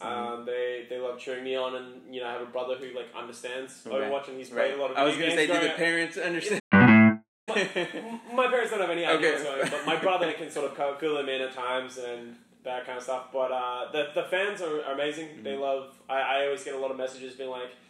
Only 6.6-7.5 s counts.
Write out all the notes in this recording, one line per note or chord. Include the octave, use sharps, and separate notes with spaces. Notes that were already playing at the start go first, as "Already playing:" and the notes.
G2
B2
A2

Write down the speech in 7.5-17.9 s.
my, my parents don't have any idea Okay. what's going on, but my brother can sort of fill them in at times and that kind of stuff. But uh, the the fans are, are amazing. Mm-hmm. They love. I, I always get a lot of messages being like,